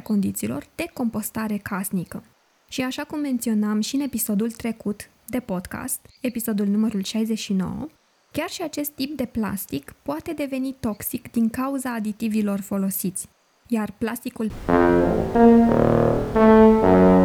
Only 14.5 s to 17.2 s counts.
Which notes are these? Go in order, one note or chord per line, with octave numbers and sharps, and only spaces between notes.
F2
A1
A#3
D#1
A3
F#2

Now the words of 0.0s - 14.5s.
condițiilor de compostare casnică. Și așa cum menționam și în episodul trecut de podcast, episodul numărul 69, chiar și acest tip de plastic poate deveni toxic din cauza aditivilor folosiți. Iar plasticul